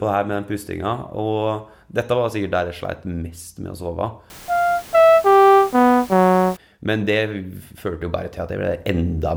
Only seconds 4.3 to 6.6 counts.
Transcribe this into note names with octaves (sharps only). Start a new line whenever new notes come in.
F5
E5
G4
B3
F#3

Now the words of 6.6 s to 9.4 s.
Men det førte jo bare til at jeg ble enda